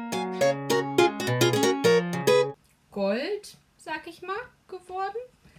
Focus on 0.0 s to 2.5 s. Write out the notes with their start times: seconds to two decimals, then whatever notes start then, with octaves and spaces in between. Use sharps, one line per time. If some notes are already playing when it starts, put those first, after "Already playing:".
Already playing: A#3
0.12 F#3 F5 G#5
0.41 C#3 C#5 F5
0.70 C#4 F#4 A#4
0.98 G#3 F4 G#4
1.20 F#4
1.27 B2
1.41 F4 G#4
1.53 C#4 G#4
1.63 F#4 A#4
1.84 F3 A#4 C#5
2.13 C#3
2.27 G#4 B4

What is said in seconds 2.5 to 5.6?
gold, sag ich mal, geworden.